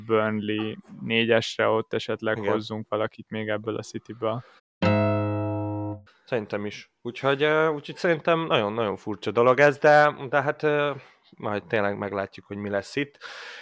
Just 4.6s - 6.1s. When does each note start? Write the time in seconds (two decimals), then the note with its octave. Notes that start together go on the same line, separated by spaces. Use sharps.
4.82 G#2 E5